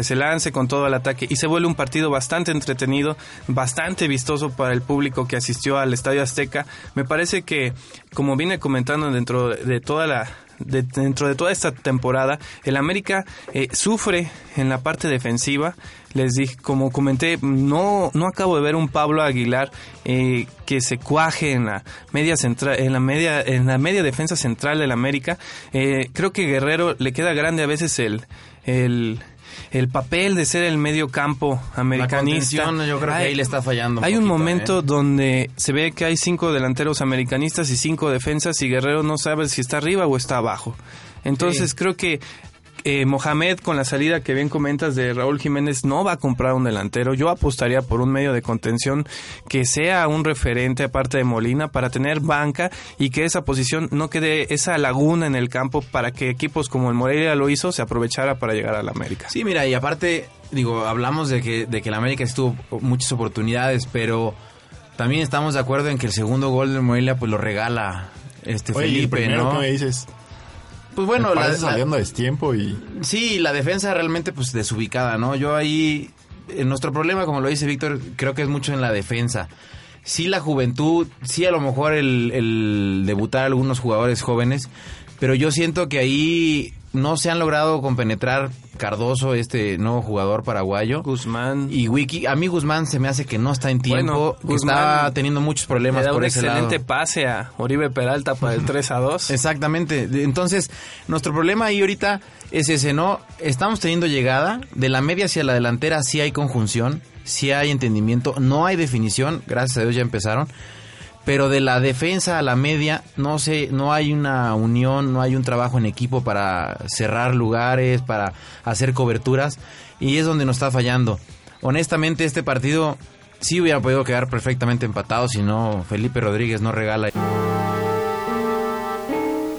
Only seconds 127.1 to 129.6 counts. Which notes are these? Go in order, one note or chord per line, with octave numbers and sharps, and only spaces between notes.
G#2 F3 G#3 G4 A4
A#3
C#4 D#4 A4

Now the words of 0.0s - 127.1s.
se lance con todo el ataque y se vuelve un partido bastante entretenido, bastante vistoso para el público que asistió al Estadio Azteca. Me parece que, como vine comentando dentro de toda la, dentro de toda esta temporada, el América eh, sufre en la parte defensiva. Les dije, como comenté, no, no acabo de ver un Pablo Aguilar eh, que se cuaje en la media central, en la media, en la media defensa central del América. Eh, creo que Guerrero le queda grande a veces el, el el papel de ser el medio campo americanista. yo creo que ahí le está fallando. hay un momento ¿eh? donde se ve que hay cinco delanteros americanistas y cinco defensas y Guerrero no sabe si está arriba o está abajo. Entonces creo que eh, Mohamed con la salida que bien comentas de Raúl Jiménez no va a comprar un delantero. Yo apostaría por un medio de contención que sea un referente aparte de Molina para tener banca y que esa posición no quede esa laguna en el campo para que equipos como el Morelia lo hizo se aprovechara para llegar a la América. Sí, mira, y aparte, digo, hablamos de que, de que la América estuvo muchas oportunidades, pero también estamos de acuerdo en que el segundo gol de Morelia pues lo regala este Felipe, ¿no? me dices, pues bueno, la, saliendo de tiempo y sí, la defensa realmente pues desubicada, ¿no? Yo ahí en nuestro problema, como lo dice Víctor, creo que es mucho en la defensa. Sí la juventud, sí a lo mejor el, el debutar algunos jugadores jóvenes, pero yo siento que ahí no se han logrado compenetrar Cardoso, este nuevo jugador paraguayo. Guzmán. Y Wiki. A mí Guzmán se me hace que no está en tiempo. Bueno, está teniendo muchos problemas por ese lado. excelente pase a Oribe Peralta para el 3 a 2. Exactamente. Entonces, nuestro problema ahí ahorita es ese, ¿no? Estamos teniendo llegada. De la media hacia la delantera sí hay conjunción, sí hay entendimiento. No hay definición. Gracias a Dios ya empezaron pero de la defensa a la media no sé, no hay una unión, no hay un trabajo en equipo para cerrar lugares, para hacer coberturas y es donde nos está fallando. Honestamente este partido sí hubiera podido quedar perfectamente empatado si no Felipe Rodríguez no regala